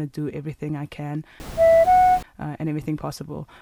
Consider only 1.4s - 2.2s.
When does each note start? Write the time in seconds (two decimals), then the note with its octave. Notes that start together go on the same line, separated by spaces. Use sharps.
1.58 E5
1.86 F#5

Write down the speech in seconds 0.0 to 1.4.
going to do everything I can